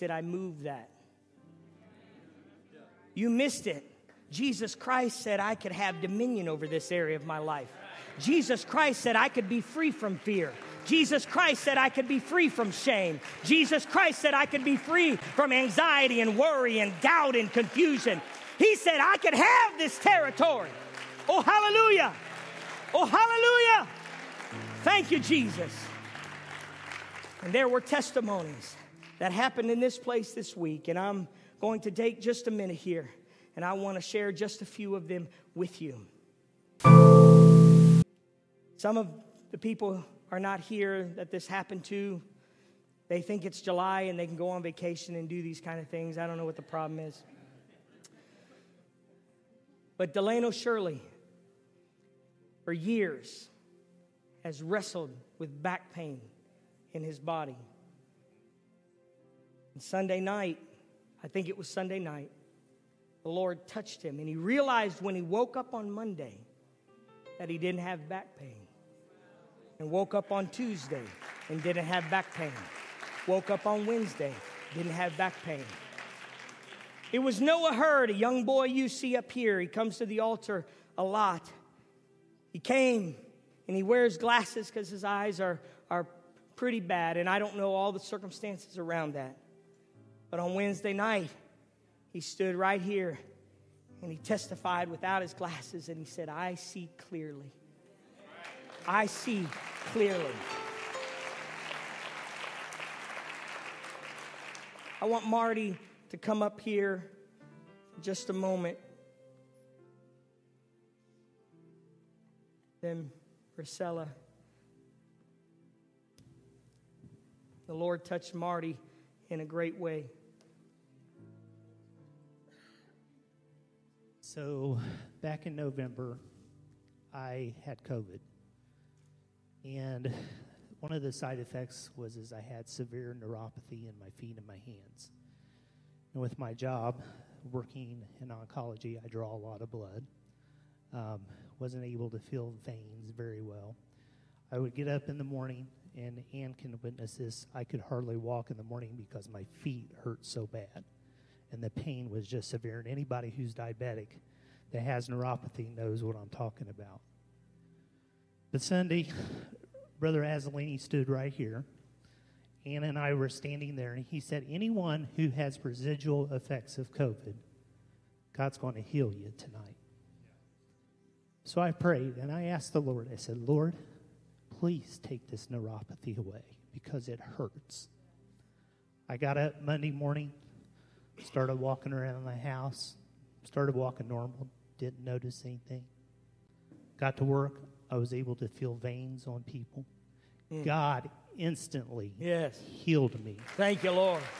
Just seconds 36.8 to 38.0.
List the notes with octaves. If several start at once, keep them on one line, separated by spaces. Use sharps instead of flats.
C3 E3 A3 D6